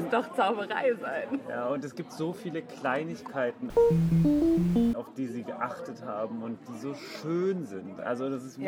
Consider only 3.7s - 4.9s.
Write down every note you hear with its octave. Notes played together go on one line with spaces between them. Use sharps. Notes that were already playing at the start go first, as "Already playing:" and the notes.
A#4
E3
E3
D4
E4
F3
A#3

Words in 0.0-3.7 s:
sind- doch Zauberei sein. ja, und es gibt so viele Kleinigkeiten,